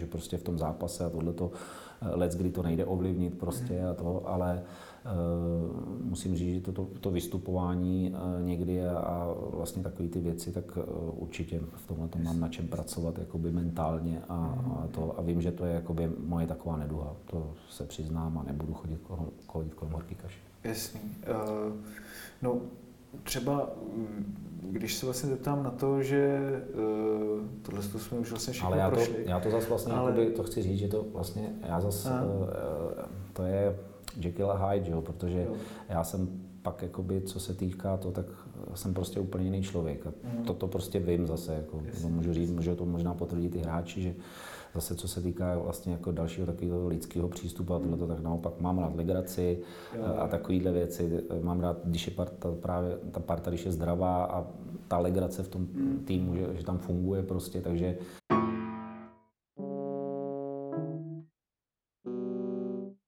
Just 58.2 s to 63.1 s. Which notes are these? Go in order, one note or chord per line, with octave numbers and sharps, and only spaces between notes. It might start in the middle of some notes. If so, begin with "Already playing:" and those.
F2 A2 C#6
C#3 G3
D#3 E4
B2 G3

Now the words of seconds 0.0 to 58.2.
prostě v tom zápase a tohleto, eh, let, kdy to nejde ovlivnit prostě a to, ale uh, musím říct, že to, to, to vystupování uh, někdy a, a vlastně takové ty věci, tak uh, určitě v tomhle tom mám na čem pracovat jakoby mentálně a, a to a vím, že to je jakoby moje taková neduha. To se přiznám a nebudu chodit kolem, kolem, kolem horký kaše. Jasný. Uh, no, třeba, mm, když se vlastně zeptám na to, že uh, tohle to jsme už vlastně všechno Ale já to, prošli. já to zase vlastně, Ale- jakoby, to chci říct, že to vlastně, já zase, uh, to je Jekyll a Hyde, jo, protože Jo. já jsem pak, jakoby, co se týká to, tak jsem prostě úplně jiný člověk a Mhm. to, to prostě vím zase, jako, to můžu říct, může to možná potvrdit i hráči, že zase co se týká vlastně jako dalšího takového lidského přístupu a tohleto, tak naopak mám rád legraci a takovéhle věci. Mám rád, když je parta, právě ta parta, když je zdravá a ta legrace v tom Mhm. týmu, že, že tam funguje prostě, takže